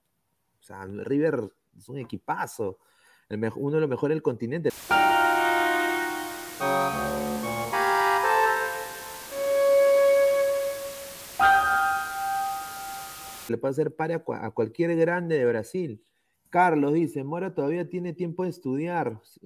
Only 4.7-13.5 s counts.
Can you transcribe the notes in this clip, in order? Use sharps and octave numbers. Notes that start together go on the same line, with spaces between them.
D#4 F4 F#4 G5 A#5 F6
C#3 F#3 G5 C#6 D#6
D2
A#2 C#6
G4 F5 G#5 A#5 B5
A4 C5 A5 A#5
C#5
G5 D#6 F6 G6